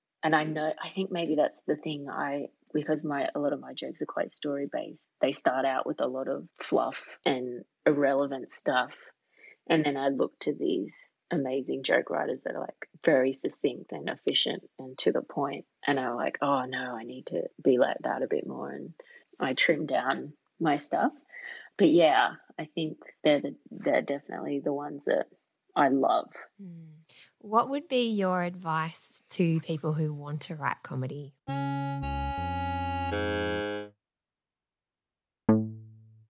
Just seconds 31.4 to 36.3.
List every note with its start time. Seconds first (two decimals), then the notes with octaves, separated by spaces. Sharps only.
31.48 C#3 C#4
32.03 C#2 C#4
32.38 F2
33.11 G#2
35.49 A2